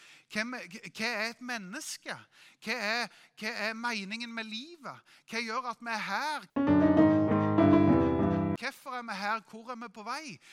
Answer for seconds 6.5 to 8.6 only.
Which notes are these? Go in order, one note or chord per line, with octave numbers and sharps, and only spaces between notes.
C#4
F#2 D3 D4
D#4
G#2 D#3 D#4
G#2 D#3
G2 D3 E4
E4
E2 C3 E3
G2 E3